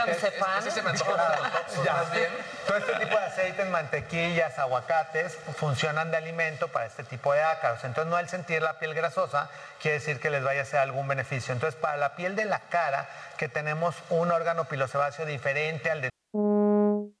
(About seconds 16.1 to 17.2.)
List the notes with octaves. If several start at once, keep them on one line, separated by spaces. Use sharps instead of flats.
G#3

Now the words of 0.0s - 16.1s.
pónganse pan. Ese se me antoja. Ya. Todo este tipo de aceites, mantequillas, aguacates funcionan de alimento para este tipo de ácaros. Entonces, no al sentir la piel grasosa quiere decir que les vaya a hacer algún beneficio. Entonces, para la piel de la cara, que tenemos un órgano pilosebáceo diferente al de